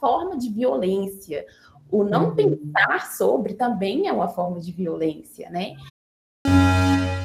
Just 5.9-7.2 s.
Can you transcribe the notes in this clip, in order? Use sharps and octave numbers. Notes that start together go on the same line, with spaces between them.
F#2 C#4